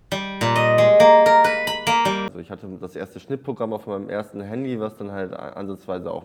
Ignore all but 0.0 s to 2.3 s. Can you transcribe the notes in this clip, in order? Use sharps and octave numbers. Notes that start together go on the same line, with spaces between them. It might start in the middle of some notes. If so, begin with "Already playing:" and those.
G3
A#2
D#5
G#3
A#3
A#4
B4
B5
A#3
G3